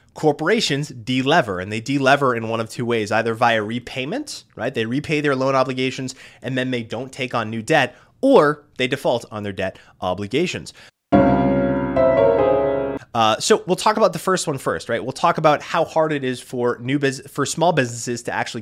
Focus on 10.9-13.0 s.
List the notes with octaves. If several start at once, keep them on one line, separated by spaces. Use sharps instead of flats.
C#2 C3 G3 C#4 C#5 F5
C5 E5
A#4 C#5
G#4 C5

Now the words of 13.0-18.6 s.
Uh, so we'll talk about the first one first, right? We'll talk about how hard it is for new biz- for small businesses to actually